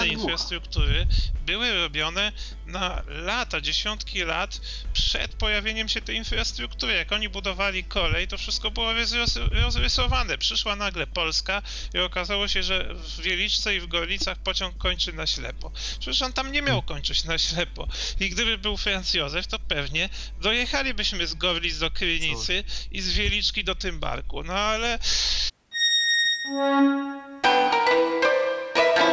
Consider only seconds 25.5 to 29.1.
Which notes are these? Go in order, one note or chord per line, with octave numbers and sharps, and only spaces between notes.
A#6
C#4
D3 F#3 B3 G5
A#4
E3 B4
C5 D5
A#4 B4 C#5 E5
F3 B3 C#4 E4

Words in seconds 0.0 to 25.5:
tak infrastruktury były robione na lata dziesiątki lat przed pojawieniem się tej infrastruktury. Jak oni budowali kolej, to wszystko było rozrysowane. Przyszła nagle Polska i okazało się, że w Wieliczce i w Gorlicach pociąg kończy na ślepo. Przecież on tam nie miał kończyć na ślepo. I gdyby był Franz Józef, to pewnie dojechalibyśmy z Gorlic do Krynicy i z Wieliczki do Tymbarku. No ale